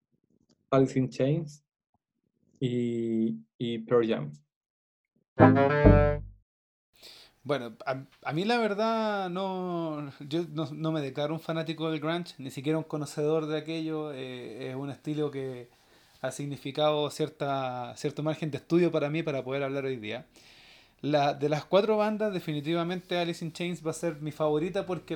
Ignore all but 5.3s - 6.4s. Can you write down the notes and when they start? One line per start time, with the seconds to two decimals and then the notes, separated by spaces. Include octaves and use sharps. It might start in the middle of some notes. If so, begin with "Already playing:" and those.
5.39 A2 C3 E3 G#3 C4 E4
5.55 C#3
5.70 D3
5.85 G1 G2 E3 G#3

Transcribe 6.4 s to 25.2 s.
Bueno, a, a mí la verdad no, yo no, no me declaro un fanático del grunge, ni siquiera un conocedor de aquello. eh, es un estilo que ha significado cierta, cierto margen de estudio para mí para poder hablar hoy día. La, de las cuatro bandas, definitivamente Alice in Chains va a ser mi favorita porque